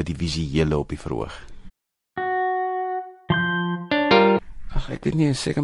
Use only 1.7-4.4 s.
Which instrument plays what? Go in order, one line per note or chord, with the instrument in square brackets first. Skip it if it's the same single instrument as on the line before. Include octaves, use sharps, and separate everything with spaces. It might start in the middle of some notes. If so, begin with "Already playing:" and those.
[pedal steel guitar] F#4
F3 C6 G6
[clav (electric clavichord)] D4 [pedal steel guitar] C#5
[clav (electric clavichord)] G3 F4 A#4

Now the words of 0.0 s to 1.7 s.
die visuele op die verhoog?